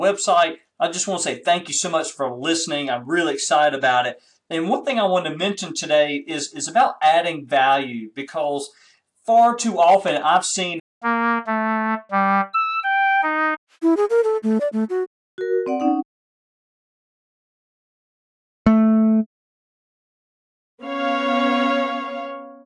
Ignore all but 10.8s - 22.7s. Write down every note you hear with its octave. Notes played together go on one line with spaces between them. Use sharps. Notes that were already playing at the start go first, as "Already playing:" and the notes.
A#3
A3
G3
E6
G5
D#4
E4
G#4
A#4
A4
A3
D5
A3
F#4
F#4 A#4
C4 D5 F#5
C#4 D#4 F#5
A3
B3 C#4 C#5 F5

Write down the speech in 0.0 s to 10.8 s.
website. I just want to say thank you so much for listening. I'm really excited about it. And one thing I want to mention today is, is about adding value because far too often I've seen